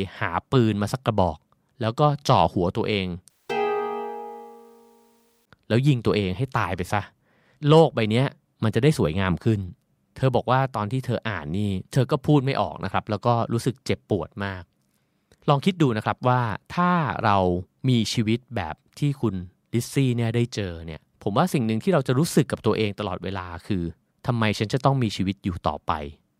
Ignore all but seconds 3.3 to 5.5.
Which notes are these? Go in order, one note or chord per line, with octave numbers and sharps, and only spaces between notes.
A#3 G#4 E5 G5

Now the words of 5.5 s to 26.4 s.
แล้วยิงตัวเองให้ตายไปซะโลกใบนี้มันจะได้สวยงามขึ้นเธอบอกว่าตอนที่เธออ่านนี่ เธอก็พูดไม่ออกนะครับ แล้วก็รู้สึกเจ็บปวดมากลองคิดดูนะครับว่าถ้าเรามีชีวิตแบบที่คุณลิซซี่เนี่ยได้เจอเนี่ยผมว่าสิ่งหนึ่งที่เราจะรู้สึกกับตัวเองตลอดเวลาคือทำไมฉันจะต้องมีชีวิตอยู่ต่อไป